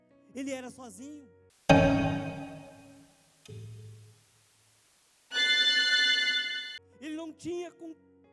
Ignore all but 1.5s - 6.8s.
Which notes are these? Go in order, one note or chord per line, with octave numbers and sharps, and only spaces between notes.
D#3 C#4 G5
F#6 A6 C7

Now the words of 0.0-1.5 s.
ele era sozinho,